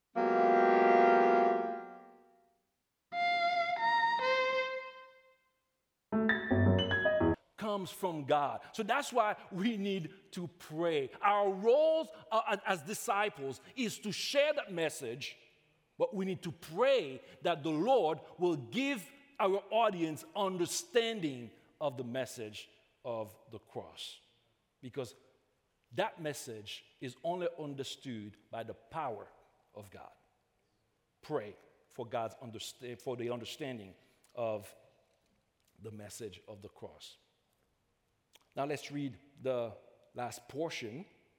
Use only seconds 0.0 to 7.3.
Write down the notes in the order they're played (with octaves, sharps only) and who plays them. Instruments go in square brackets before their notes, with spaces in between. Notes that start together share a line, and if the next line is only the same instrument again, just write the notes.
[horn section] F#3 G#3 A#3 B3 F4 G4
[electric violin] F5
A#5
C5
[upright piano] A3
A6
G1
F#2
F#7
G#6
D#5
E2